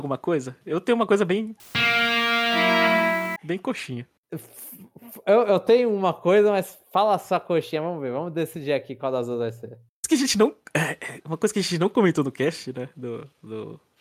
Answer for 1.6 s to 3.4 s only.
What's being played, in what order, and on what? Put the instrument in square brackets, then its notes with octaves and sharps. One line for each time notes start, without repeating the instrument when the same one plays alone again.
[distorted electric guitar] A#3
[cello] F#3 E4